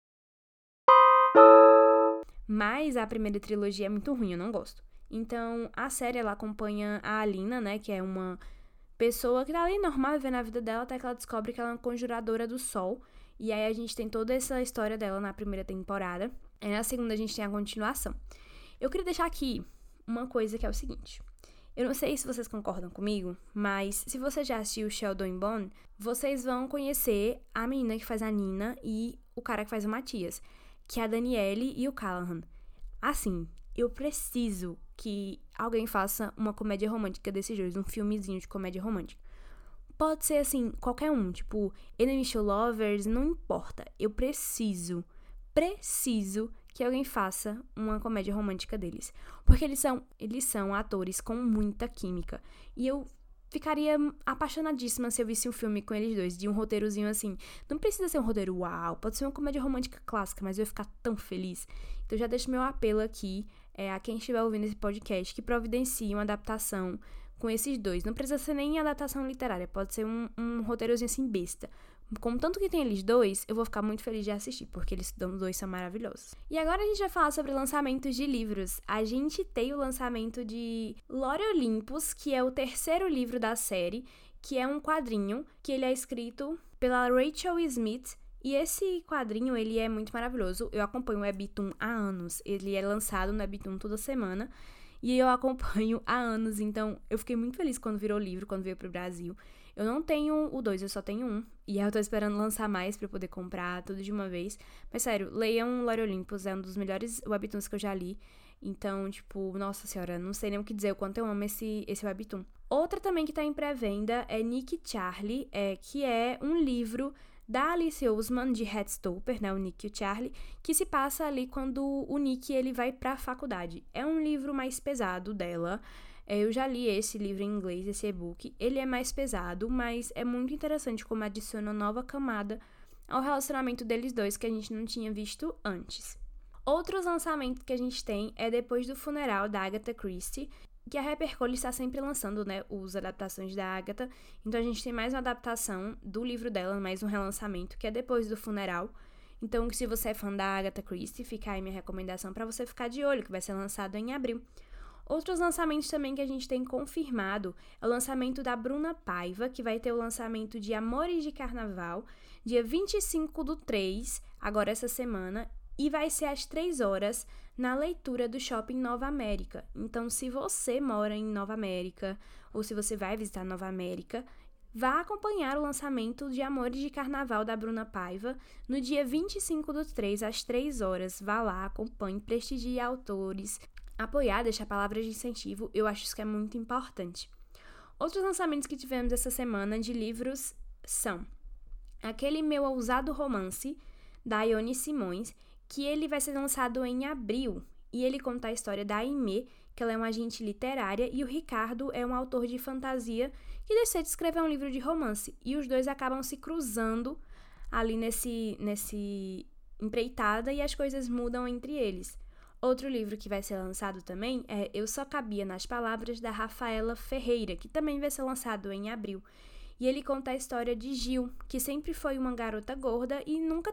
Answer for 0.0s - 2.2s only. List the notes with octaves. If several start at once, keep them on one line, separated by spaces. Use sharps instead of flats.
C5 B5 C6 D#6
E4 A4 C#5 A5 D#6 E6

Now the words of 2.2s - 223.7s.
Mas a primeira trilogia é muito ruim, eu não gosto. Então, a série ela acompanha a Alina, né, que é uma pessoa que tá ali normal vivendo a vida dela até que ela descobre que ela é uma conjuradora do sol. E aí a gente tem toda essa história dela na primeira temporada. E na segunda a gente tem a continuação. Eu queria deixar aqui uma coisa que é o seguinte. Eu não sei se vocês concordam comigo, mas se você já assistiu Sheldon Bone, vocês vão conhecer a menina que faz a Nina e o cara que faz o Matias, que é a Daniele e o Callahan. Assim, eu preciso que alguém faça uma comédia romântica desses dois, um filmezinho de comédia romântica. Pode ser assim, qualquer um, tipo, Enemy to Lovers, não importa. Eu preciso, preciso que alguém faça uma comédia romântica deles. Porque eles são, eles são atores com muita química. E eu ficaria apaixonadíssima se eu visse um filme com eles dois, de um roteirozinho assim. Não precisa ser um roteiro uau, pode ser uma comédia romântica clássica, mas eu ia ficar tão feliz. Então já deixo meu apelo aqui é, a quem estiver ouvindo esse podcast que providencie uma adaptação com esses dois. Não precisa ser nem adaptação literária, pode ser um, um roteirozinho assim besta. Como tanto que tem eles dois, eu vou ficar muito feliz de assistir, porque eles dois são maravilhosos. E agora a gente vai falar sobre lançamentos de livros. A gente tem o lançamento de Lore Olympus, que é o terceiro livro da série, que é um quadrinho que ele é escrito pela Rachel Smith. E esse quadrinho, ele é muito maravilhoso. Eu acompanho o Webtoon há anos. Ele é lançado no Webtoon toda semana. E eu acompanho há anos, então eu fiquei muito feliz quando virou livro, quando veio pro Brasil. Eu não tenho o 2, eu só tenho um. E eu tô esperando lançar mais para poder comprar tudo de uma vez. Mas sério, leiam Lore Olympus, é um dos melhores webtoons que eu já li. Então, tipo, nossa senhora, não sei nem o que dizer o quanto eu amo esse, esse webtoon. Outra também que tá em pré-venda é Nick Charlie, é, que é um livro da Alice Ousman de Headstopper, né, o Nick e o Charlie, que se passa ali quando o Nick ele vai para a faculdade. É um livro mais pesado dela. É, eu já li esse livro em inglês, esse e-book. Ele é mais pesado, mas é muito interessante como adiciona nova camada ao relacionamento deles dois que a gente não tinha visto antes. Outros lançamentos que a gente tem é depois do funeral da Agatha Christie, que a Hypercole está sempre lançando, né, os adaptações da Agatha. Então a gente tem mais uma adaptação do livro dela, mais um relançamento, que é depois do funeral. Então, se você é fã da Agatha Christie, fica aí minha recomendação para você ficar de olho, que vai ser lançado em abril. Outros lançamentos também que a gente tem confirmado é o lançamento da Bruna Paiva, que vai ter o lançamento de Amores de Carnaval, dia 25 do 3, agora essa semana, e vai ser às 3 horas na leitura do Shopping Nova América. Então, se você mora em Nova América ou se você vai visitar Nova América, vá acompanhar o lançamento de Amores de Carnaval da Bruna Paiva no dia 25 do 3 às 3 horas. Vá lá, acompanhe, prestigie autores, apoiar, deixar palavras de incentivo, eu acho isso que é muito importante. Outros lançamentos que tivemos essa semana de livros são Aquele Meu Ousado Romance, da Ione Simões, que ele vai ser lançado em abril, e ele conta a história da Aimee, que ela é uma agente literária, e o Ricardo é um autor de fantasia que decide escrever um livro de romance, e os dois acabam se cruzando ali nesse, nesse empreitada e as coisas mudam entre eles. Outro livro que vai ser lançado também é Eu Só Cabia nas Palavras, da Rafaela Ferreira, que também vai ser lançado em abril. E ele conta a história de Gil, que sempre foi uma garota gorda e nunca